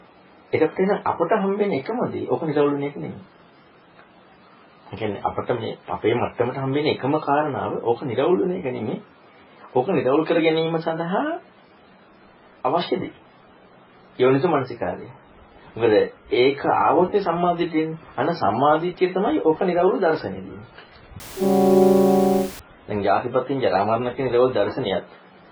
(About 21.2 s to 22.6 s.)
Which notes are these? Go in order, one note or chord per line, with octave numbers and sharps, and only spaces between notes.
C#3 G3 C#4 F#4